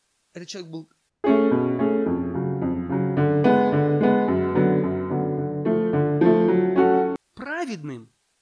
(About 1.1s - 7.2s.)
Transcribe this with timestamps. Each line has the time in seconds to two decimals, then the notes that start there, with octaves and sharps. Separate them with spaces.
1.24 A3 C#4 G#4
1.51 B2
1.79 A3 C#4 G#4
2.06 F2
2.34 C#3 F#3
2.62 F2
2.89 C#3 F#3
3.17 D3
3.44 G#3 B3
3.72 D3
4.01 G#3 B3
4.28 F#2
4.55 D3 F#3 B3
4.83 F#2
5.10 D3 F#3 B3
5.38 D3
5.65 F3 A3
5.93 D3
6.21 F3 A3
6.48 F#3
6.76 C#4 F#4 A4